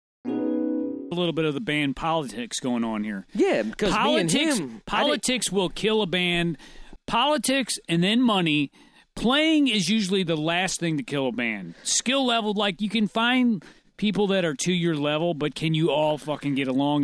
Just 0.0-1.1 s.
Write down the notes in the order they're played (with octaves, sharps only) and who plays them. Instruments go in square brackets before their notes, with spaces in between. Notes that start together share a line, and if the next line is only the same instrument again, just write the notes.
[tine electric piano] B3 C#4 D#4 F#4 G#4 B4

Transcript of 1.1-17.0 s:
little bit of the band politics going on here. "Yeah," because Politics, him, politics will kill a band. Politics and then money. Playing is usually the last thing to kill a band. Skill level, like you can find people that are to your level, but can you all fucking get along?